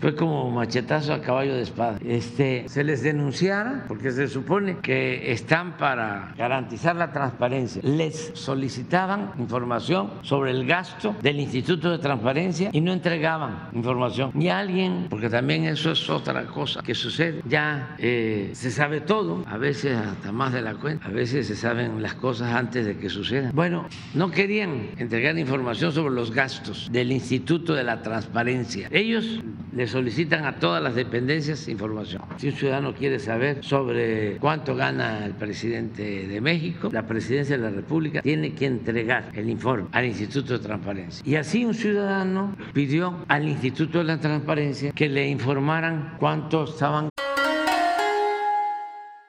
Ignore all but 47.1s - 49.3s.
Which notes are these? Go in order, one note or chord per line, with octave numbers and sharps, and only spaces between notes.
C#4
C#4
D#4
F#4
F4
G#4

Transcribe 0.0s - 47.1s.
Fue como machetazo a caballo de espada. Este, se les denunciara porque se supone que están para garantizar la transparencia. Les solicitaban información sobre el gasto del Instituto de Transparencia y no entregaban información. Y alguien, porque también eso es otra cosa que sucede, ya eh, se sabe todo, a veces hasta más de la cuenta, a veces se saben las cosas antes de que sucedan. Bueno, no querían entregar información sobre los gastos de del Instituto de la Transparencia. Ellos le solicitan a todas las dependencias información. Si un ciudadano quiere saber sobre cuánto gana el presidente de México, la presidencia de la República tiene que entregar el informe al Instituto de Transparencia. Y así un ciudadano pidió al Instituto de la Transparencia que le informaran cuánto estaban